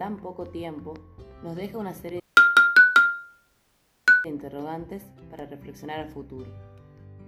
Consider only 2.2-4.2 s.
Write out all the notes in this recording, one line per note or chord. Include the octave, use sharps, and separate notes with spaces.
F6
F6
F#6
F6
F#6